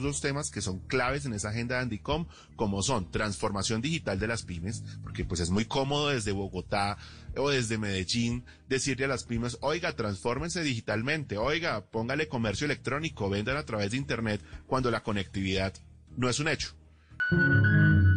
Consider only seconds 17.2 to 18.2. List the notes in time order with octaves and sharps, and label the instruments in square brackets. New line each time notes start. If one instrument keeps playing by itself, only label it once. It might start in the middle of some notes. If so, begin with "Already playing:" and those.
Already playing: [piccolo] F#6
[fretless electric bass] C#3 F3
[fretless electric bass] G#2 [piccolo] F#6
[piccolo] G#6
[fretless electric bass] D#3 G#3
[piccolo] F#6
[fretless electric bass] F#2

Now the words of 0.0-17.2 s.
dos temas que son claves en esa agenda de Andicom, como son transformación digital de las pymes, porque pues es muy cómodo desde Bogotá o desde Medellín decirle a las pymes, oiga, transfórmense digitalmente, oiga, póngale comercio electrónico, vendan a través de Internet, cuando la conectividad no es un hecho.